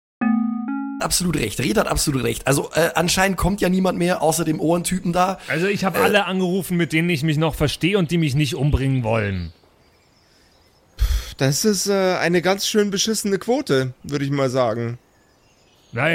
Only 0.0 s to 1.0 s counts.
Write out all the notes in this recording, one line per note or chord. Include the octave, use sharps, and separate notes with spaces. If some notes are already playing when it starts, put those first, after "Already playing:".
A3 B3
C#4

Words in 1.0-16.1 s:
absolut recht. Red hat absolut recht. Also äh, anscheinend kommt ja niemand mehr außer dem Ohrentypen da. Also ich habe alle angerufen, mit denen ich mich noch verstehe und die mich nicht umbringen wollen. Das ist äh, eine ganz schön beschissene Quote, würde ich mal sagen. Naja,